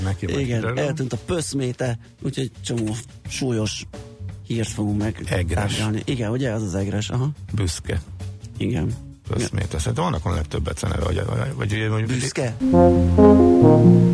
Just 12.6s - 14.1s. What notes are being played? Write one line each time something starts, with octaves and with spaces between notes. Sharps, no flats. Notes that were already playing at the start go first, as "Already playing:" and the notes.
Already playing: C4
F2 F3
F2
G#3 C4
F4
A#2 D#3
F3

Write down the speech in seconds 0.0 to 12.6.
neki. Igen, kiderül. eltűnt a pöszméte, úgyhogy csomó súlyos hírt fogunk meg. Egres. tárgyalni. Igen, ugye, az az egres, aha. Büszke. Igen. Összméte. Szerintem vannak a legtöbbet neve, vagy, vagy, vagy Büszke?